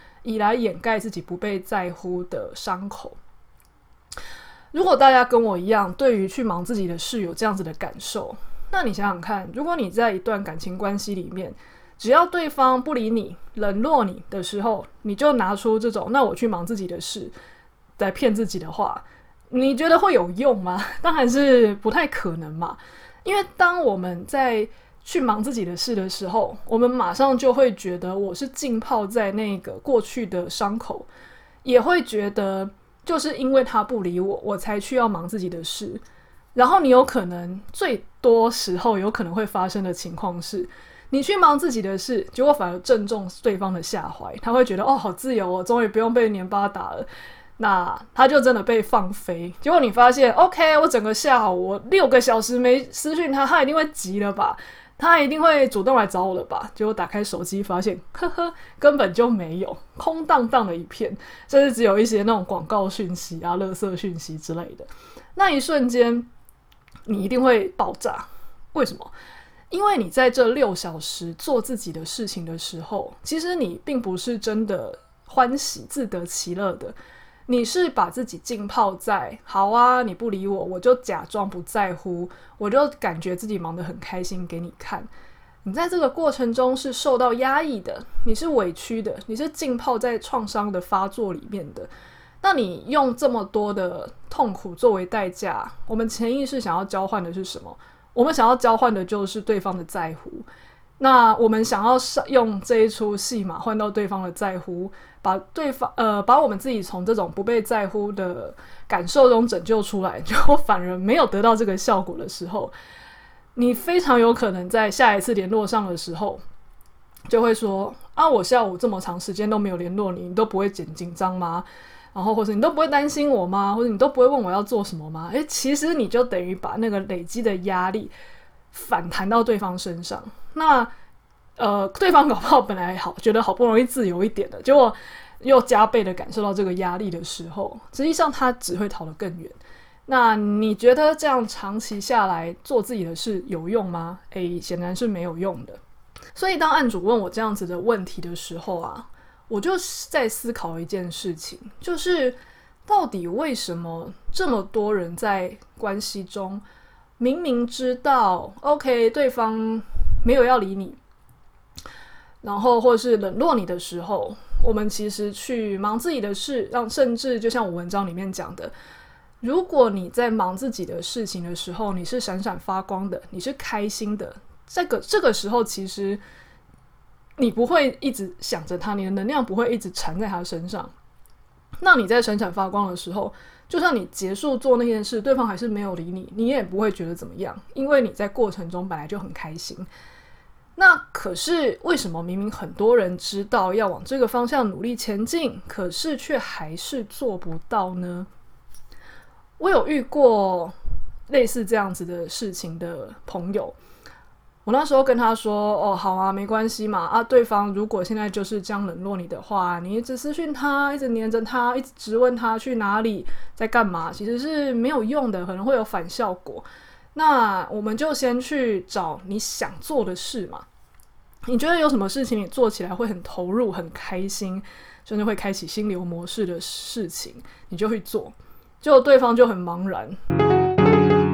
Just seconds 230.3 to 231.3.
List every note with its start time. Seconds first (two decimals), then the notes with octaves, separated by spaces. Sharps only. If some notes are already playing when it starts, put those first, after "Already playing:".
Already playing: F#2 C#3 E3
230.39 G#4
230.50 F#4
230.78 F#2 G#4
230.82 D3 A4
230.93 G#4
231.10 G#4